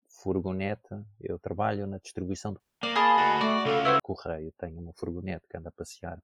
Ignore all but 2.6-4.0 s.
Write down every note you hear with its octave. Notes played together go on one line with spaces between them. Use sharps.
A#3 D5
G#4 D#5 A5 B5
D2 F#4
A3 F#4 D5
C#3 F4 A4
E4 F#4 B4 C5